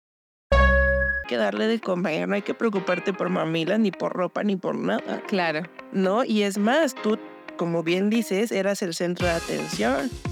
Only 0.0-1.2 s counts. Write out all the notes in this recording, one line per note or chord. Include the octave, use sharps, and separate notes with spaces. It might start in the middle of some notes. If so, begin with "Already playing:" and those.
C2 C#5 G#6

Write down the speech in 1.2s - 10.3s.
que darle de comer, no hay que preocuparte por mamila, ni por ropa, ni por nada. Claro. No, y es más, tú, como bien dices, eras el centro de atención.